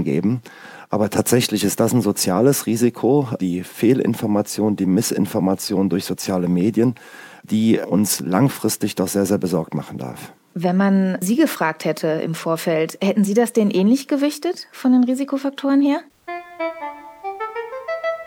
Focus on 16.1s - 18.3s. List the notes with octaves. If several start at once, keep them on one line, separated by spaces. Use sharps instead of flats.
F4
E4
D4
G4
A4
A#4
C5
E5
E5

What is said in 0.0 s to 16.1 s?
geben. Aber tatsächlich ist das ein soziales Risiko, die Fehlinformation, die Missinformation durch soziale Medien, die uns langfristig doch sehr, sehr besorgt machen darf. Wenn man Sie gefragt hätte im Vorfeld, hätten Sie das denn ähnlich gewichtet von den Risikofaktoren her?